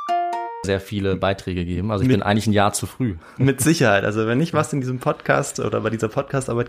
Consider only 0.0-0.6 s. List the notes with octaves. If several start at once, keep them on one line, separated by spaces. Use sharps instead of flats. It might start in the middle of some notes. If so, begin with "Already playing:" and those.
Already playing: D6
F4
A#4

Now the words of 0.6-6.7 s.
sehr viele Beiträge geben. Also ich Mit- bin eigentlich ein Jahr zu früh. Mit Sicherheit. Also wenn ich was in diesem Podcast oder bei dieser Podcastarbeit